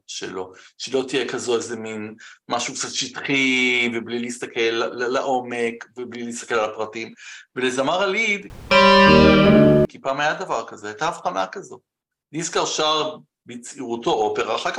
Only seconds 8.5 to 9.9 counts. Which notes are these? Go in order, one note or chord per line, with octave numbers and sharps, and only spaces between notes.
G3 C#5 B5 C6
D#2 D6
D2 A3 D#4 D#5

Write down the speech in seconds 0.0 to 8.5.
שלו, שלא תהיה כזו איזה מין משהו קצת שטחי, ובלי להסתכל לעומק, ובלי להסתכל על הפרטים. ולזמר הליד,